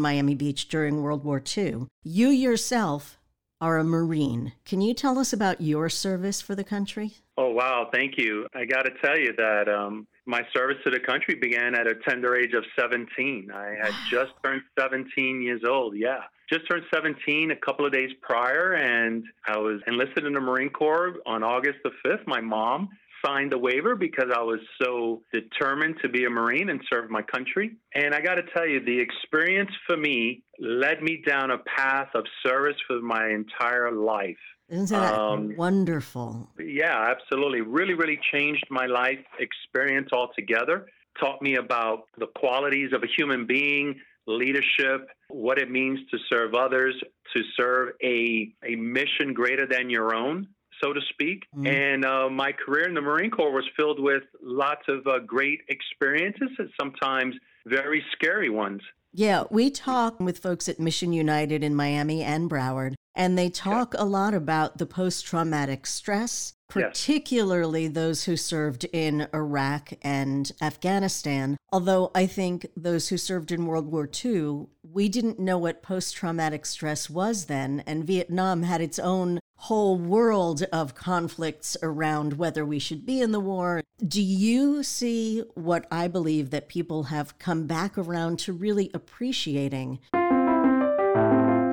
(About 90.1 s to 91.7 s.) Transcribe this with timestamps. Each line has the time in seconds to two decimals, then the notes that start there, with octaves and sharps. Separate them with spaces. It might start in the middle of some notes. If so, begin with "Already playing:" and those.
90.14 F4
90.30 C4
90.47 E4
90.64 C4
90.81 D5
90.98 G4
91.15 A2
91.31 C4
91.48 F4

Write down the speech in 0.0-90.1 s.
Miami Beach during World War II. You yourself are a Marine. Can you tell us about your service for the country? Oh, wow. Thank you. I got to tell you that um, my service to the country began at a tender age of 17. I had just turned 17 years old. Yeah. Just turned 17 a couple of days prior, and I was enlisted in the Marine Corps on August the 5th. My mom signed the waiver because I was so determined to be a Marine and serve my country. And I got to tell you, the experience for me led me down a path of service for my entire life. Isn't that um, wonderful? Yeah, absolutely. Really, really changed my life experience altogether. Taught me about the qualities of a human being, leadership, what it means to serve others, to serve a, a mission greater than your own so to speak. Mm-hmm. And uh, my career in the Marine Corps was filled with lots of uh, great experiences and sometimes very scary ones. Yeah, we talk with folks at Mission United in Miami and Broward, and they talk a lot about the post traumatic stress, particularly yes. those who served in Iraq and Afghanistan. Although I think those who served in World War II we didn't know what post traumatic stress was then, and Vietnam had its own whole world of conflicts around whether we should be in the war. Do you see what I believe that people have come back around to really appreciating